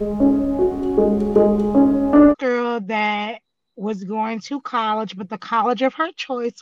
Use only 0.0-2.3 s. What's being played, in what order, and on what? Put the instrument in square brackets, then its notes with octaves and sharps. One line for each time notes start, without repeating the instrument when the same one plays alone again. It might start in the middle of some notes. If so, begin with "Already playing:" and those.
Already playing: [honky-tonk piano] G#3
C#4
F#4
G#3
G#3
C#4
D4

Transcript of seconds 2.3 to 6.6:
girl that was going to college, but the college of her choice